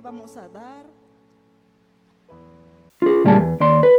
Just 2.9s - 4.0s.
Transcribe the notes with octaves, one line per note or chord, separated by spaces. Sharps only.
F4 G#4
D2 A#2 G3 G#4 A#4 A5
E2
D#2 D5 C6
B4